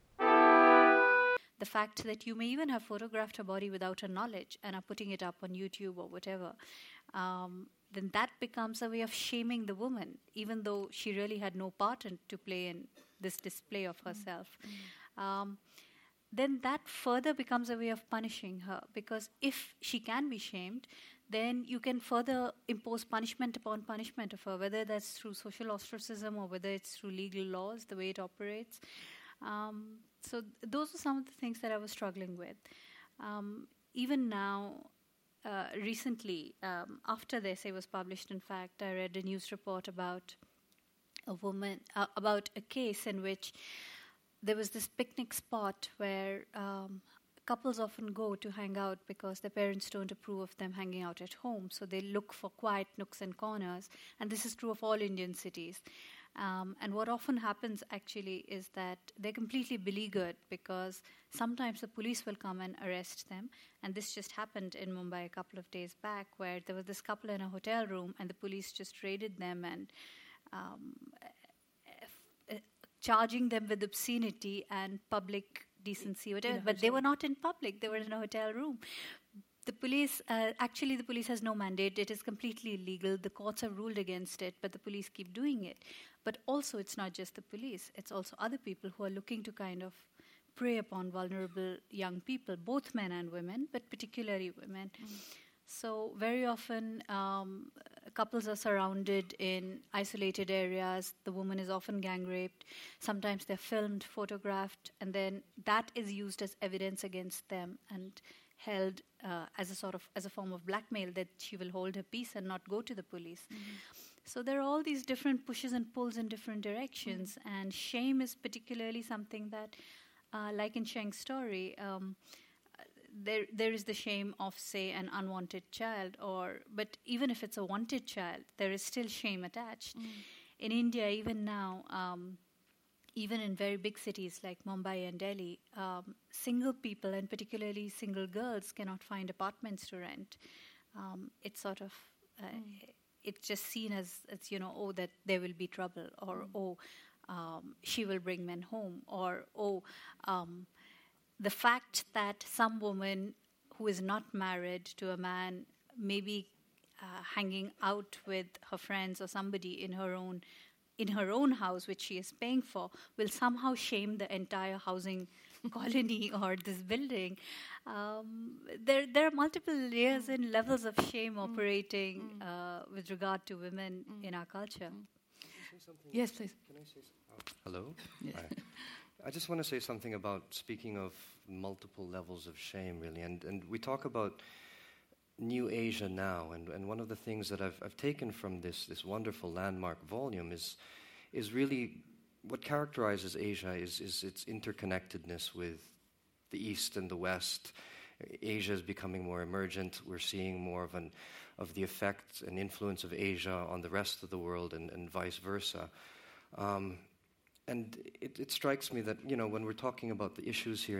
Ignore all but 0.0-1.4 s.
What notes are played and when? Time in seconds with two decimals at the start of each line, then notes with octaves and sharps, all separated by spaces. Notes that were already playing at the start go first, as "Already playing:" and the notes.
0.20 B3 E4 G4 A4
0.64 B4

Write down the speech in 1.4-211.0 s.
the fact that you may even have photographed her body without her knowledge and are putting it up on YouTube or whatever. Um, then that becomes a way of shaming the woman, even though she really had no part in, to play in this display of herself. Mm-hmm. Um, then that further becomes a way of punishing her because if she can be shamed, then you can further impose punishment upon punishment of her, whether that's through social ostracism or whether it's through legal laws, the way it operates. Um, so, th- those are some of the things that I was struggling with. Um, even now, uh, recently, um, after the essay was published, in fact, I read a news report about a woman, uh, about a case in which there was this picnic spot where um, couples often go to hang out because their parents don't approve of them hanging out at home. So they look for quiet nooks and corners. And this is true of all Indian cities. Um, and what often happens actually is that they're completely beleaguered because sometimes the police will come and arrest them. And this just happened in Mumbai a couple of days back where there was this couple in a hotel room and the police just raided them and um, charging them with obscenity and public decency, whatever. But they were not in public; they were in a hotel room. The police, uh, actually, the police has no mandate. It is completely illegal. The courts have ruled against it, but the police keep doing it. But also, it's not just the police; it's also other people who are looking to kind of prey upon vulnerable young people, both men and women, but particularly women. Mm. So, very often, um, couples are surrounded in isolated areas. The woman is often gang raped. Sometimes they're filmed, photographed, and then that is used as evidence against them and held uh, as a sort of as a form of blackmail that she will hold her peace and not go to the police. Mm-hmm. So there are all these different pushes and pulls in different directions, mm-hmm. and shame is particularly something that, uh, like in Sheng's story. Um, there there is the shame of say an unwanted child or but even if it's a wanted child there is still shame attached mm. in india even now um, even in very big cities like mumbai and delhi um, single people and particularly single girls cannot find apartments to rent um, it's sort of uh, mm. it's just seen as, as you know oh that there will be trouble or mm. oh um, she will bring men home or oh um, the fact that some woman who is not married to a man may be uh, hanging out with her friends or somebody in her own in her own house which she is paying for will somehow shame the entire housing colony or this building um, there there are multiple layers and levels of shame mm. operating mm. Uh, with regard to women mm. in our culture yes please can i say oh, hello yeah. I just want to say something about speaking of multiple levels of shame, really. And, and we talk about New Asia now, and, and one of the things that I've, I've taken from this, this wonderful landmark volume is, is really what characterizes Asia is, is its interconnectedness with the East and the West. Asia is becoming more emergent. We're seeing more of, an, of the effect and influence of Asia on the rest of the world, and, and vice versa. Um, and it, it, strikes me that you know when we're talking about the issues here